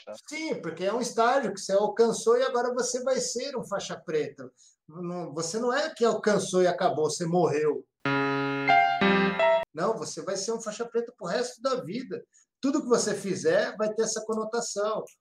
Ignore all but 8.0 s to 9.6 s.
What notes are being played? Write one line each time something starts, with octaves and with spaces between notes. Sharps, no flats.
C#3
F5 G5 C7
F2 G3
E5 A#5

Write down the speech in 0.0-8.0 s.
Né? Sim, porque é um estágio que você alcançou e agora você vai ser um faixa preta. Você não é que alcançou e acabou, você morreu.